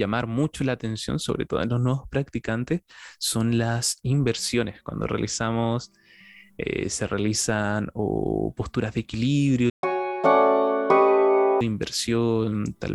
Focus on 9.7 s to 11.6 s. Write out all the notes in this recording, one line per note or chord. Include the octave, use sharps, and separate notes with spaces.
F#4 C#5 G#5
A3 C#4 D5 F#5
G4 B4 D#5 C#6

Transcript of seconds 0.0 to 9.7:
llamar mucho la atención, sobre todo en los nuevos practicantes, son las inversiones. Cuando realizamos eh, se realizan o posturas de equilibrio,